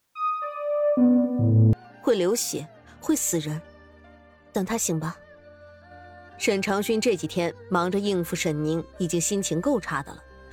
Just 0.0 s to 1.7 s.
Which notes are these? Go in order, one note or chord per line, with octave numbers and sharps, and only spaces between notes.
D#6
D5
B3
A2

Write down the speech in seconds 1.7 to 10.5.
会流血，会死人。等他醒吧。沈长勋这几天忙着应付沈宁，已经心情够差的了。